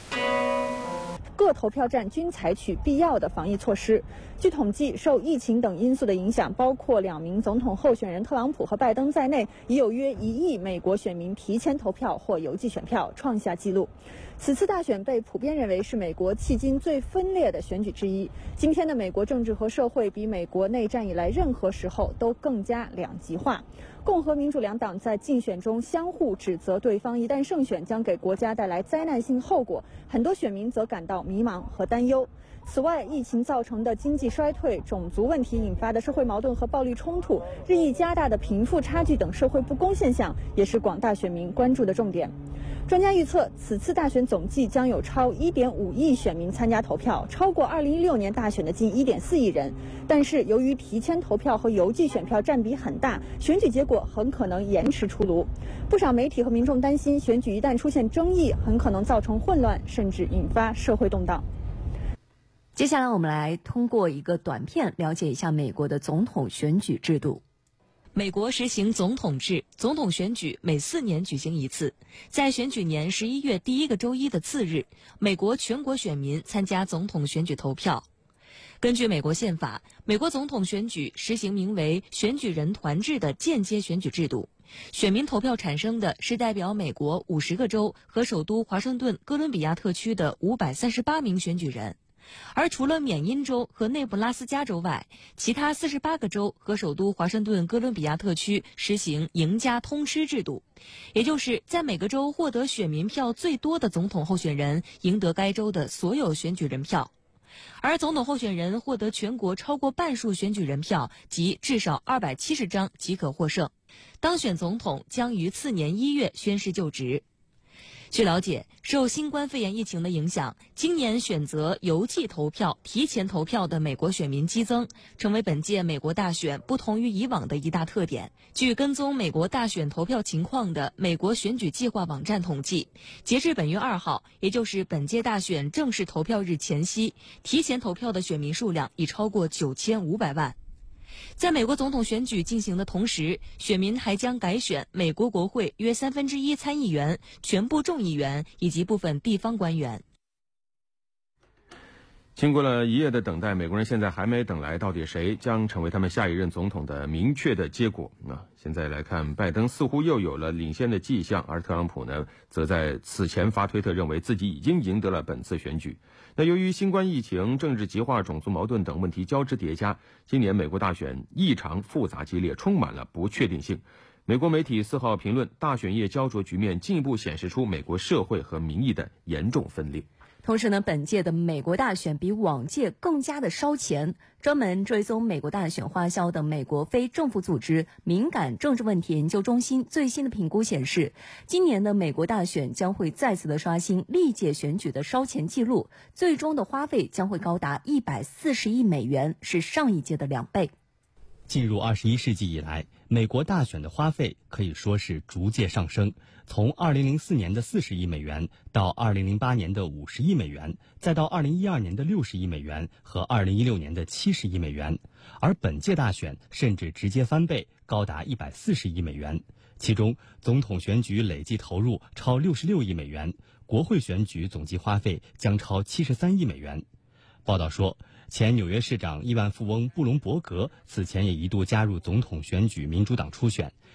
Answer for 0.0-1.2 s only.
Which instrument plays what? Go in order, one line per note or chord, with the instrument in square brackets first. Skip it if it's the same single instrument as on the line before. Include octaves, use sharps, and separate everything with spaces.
[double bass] B3 [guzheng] B4 C#5 D#5
[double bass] F3